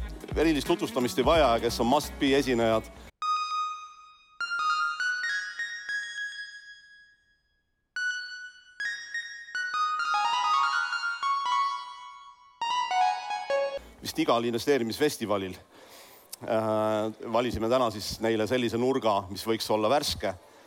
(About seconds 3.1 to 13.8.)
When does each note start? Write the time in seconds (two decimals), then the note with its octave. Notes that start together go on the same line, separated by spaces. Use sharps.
3.22 D#6
4.41 F6
4.59 D#6
4.70 F6
5.00 F#6
5.23 A#6
5.29 G#6
5.59 A#6
5.89 G#6
7.96 F#6
8.80 G#6
8.85 A#6
9.15 A#6
9.55 F#6
9.74 D#6
9.99 F6
10.04 D#6
10.14 G#5
10.25 A#5
10.33 B5
10.44 D#6
10.54 C#6
10.63 F6
10.73 F#6
10.93 F6
11.23 C#6
11.46 B5
11.52 C#6
12.62 A#5
12.70 B5
12.91 F#5
13.01 G#5
13.30 G#5
13.50 C#5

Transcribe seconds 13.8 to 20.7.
vist igal investeerimisfestivalil. Äh, valisime täna siis neile sellise nurga, mis võiks olla värske.